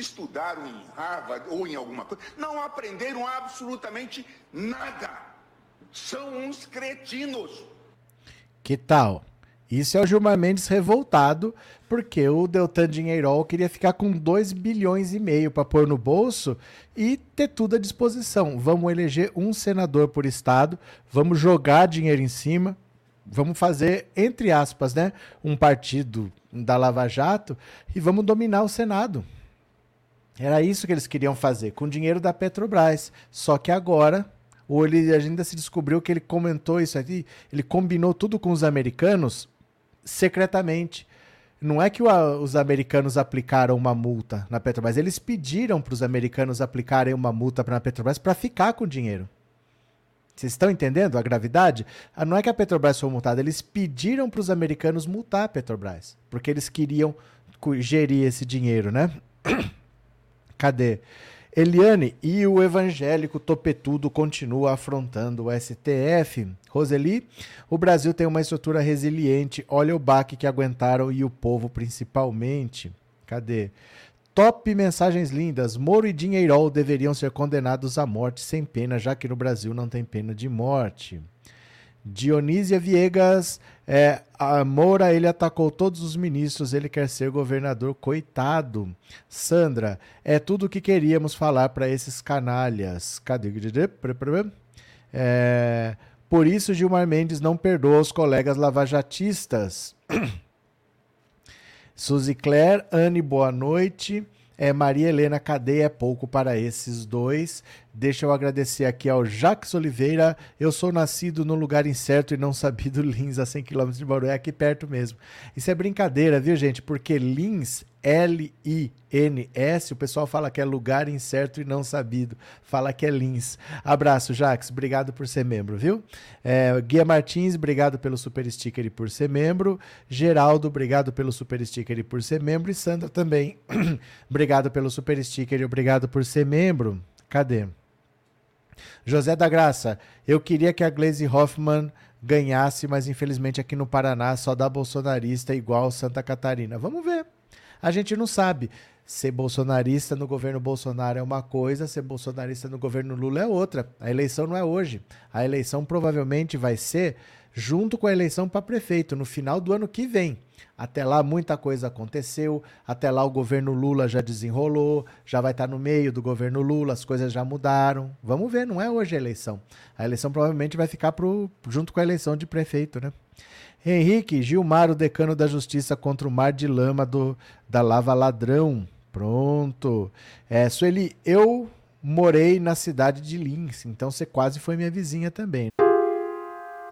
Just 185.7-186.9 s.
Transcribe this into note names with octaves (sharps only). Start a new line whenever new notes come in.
F4 G4 G#4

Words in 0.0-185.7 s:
estudaram em Harvard ou em alguma coisa, não aprenderam absolutamente nada. São uns cretinos. Que tal? Isso é o Gilmar Mendes revoltado, porque o Deltan Dinheirol queria ficar com 2 bilhões e meio para pôr no bolso e ter tudo à disposição. Vamos eleger um senador por estado, vamos jogar dinheiro em cima, vamos fazer, entre aspas, né, um partido da Lava Jato e vamos dominar o Senado. Era isso que eles queriam fazer, com dinheiro da Petrobras. Só que agora ou ele ainda se descobriu que ele comentou isso aqui, ele combinou tudo com os americanos secretamente. Não é que o, os americanos aplicaram uma multa na Petrobras, eles pediram para os americanos aplicarem uma multa para a Petrobras para ficar com o dinheiro. Vocês estão entendendo a gravidade? Ah, não é que a Petrobras foi multada, eles pediram para os americanos multar a Petrobras, porque eles queriam gerir esse dinheiro, né? Cadê? Eliane e o evangélico topetudo continua afrontando o STF. Roseli, o Brasil tem uma estrutura resiliente. Olha o baque que aguentaram e o povo principalmente. Cadê? Top mensagens lindas. Moro e Dinheirol deveriam ser condenados à morte sem pena, já que no Brasil não tem pena de morte. Dionísia Viegas, é, a Moura, ele atacou todos os ministros, ele quer ser governador, coitado. Sandra, é tudo o que queríamos falar para esses canalhas. Cadê? É, por isso, Gilmar Mendes não perdoa os colegas lavajatistas. Suzy Claire, Anne, boa noite. É, Maria Helena, cadeia é pouco para esses dois. Deixa eu agradecer aqui ao Jacques Oliveira. Eu sou nascido no lugar incerto e não sabido Lins, a 100 km de Bauru. É aqui perto mesmo. Isso é brincadeira, viu, gente? Porque Lins L-I-N-S, o pessoal fala que é lugar incerto e não sabido. Fala que é Lins. Abraço, Jax. Obrigado por ser membro, viu? É, Guia Martins, obrigado pelo super sticker e por ser membro. Geraldo, obrigado pelo super sticker e por ser membro. E Sandra também, obrigado pelo super sticker e obrigado por ser membro. Cadê? José da Graça, eu queria que a Glaze Hoffman ganhasse, mas infelizmente aqui no Paraná só dá bolsonarista igual Santa Catarina. Vamos ver. A gente não sabe. Ser bolsonarista no governo Bolsonaro é uma coisa, ser bolsonarista no governo Lula é outra. A eleição não é hoje. A eleição provavelmente vai ser junto com a eleição para prefeito, no final do ano que vem. Até lá muita coisa aconteceu, até lá o governo Lula já desenrolou, já vai estar no meio do governo Lula, as coisas já mudaram. Vamos ver, não é hoje a eleição. A eleição provavelmente vai ficar pro, junto com a eleição de prefeito, né? Henrique, Gilmar, o decano da justiça contra o mar de lama do, da lava ladrão. Pronto. É, Sueli, eu morei na cidade de Lins, então você quase foi minha vizinha também,